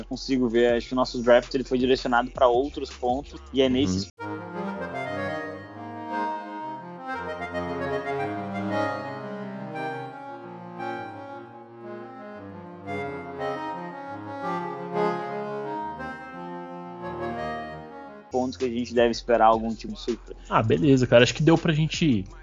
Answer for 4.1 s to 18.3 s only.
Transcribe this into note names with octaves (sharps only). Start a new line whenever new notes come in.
G#2 A#4
F3
G3 G#4
A#4
F2
C5
C3 F5
G2 D#5
C#5
D#3 D#5
G2
G#2
A#3
D#4
G#3 C5
G#3
D#4
C3
F3
C4
C5
F2 A#4
D#5
F2
F5
F2 D#5
C#3 D#5
C#5
C#3
D#5
C#3 F5
G#2 G5
G3
G#2 F5
C#4 D#5
C3
G#3
G3
C3
D#3
C3 G5
C#4
C#4
A#2
F3
A#2
C#4 G5
G#2
C#4
A#2
A#2
A#2
G#3
C4
G#3
G2
F3
G2
C#3 F5
F2
C#3
C4 D#5
D#4
F3
C#4
G#2
C#4
F3 G4
C#3
F3
G#3 G#4
C#3
G#3
C#3
D#4
D#2
C4 C5
C4
F3
C4
F3
A#2
D#2 C#5
A#3 C#5
D#2 D#5
D#3
D#3
C#4
G#3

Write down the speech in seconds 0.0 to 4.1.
Eu consigo ver. Acho que o nosso draft ele foi direcionado para outros pontos e é nesses uhum.